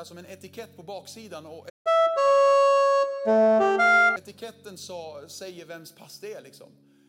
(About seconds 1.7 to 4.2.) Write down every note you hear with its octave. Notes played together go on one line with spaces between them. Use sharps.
E5
C#5
A3
G4
F5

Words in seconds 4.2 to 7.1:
etiketten sa, säger vems pass det är. Liksom.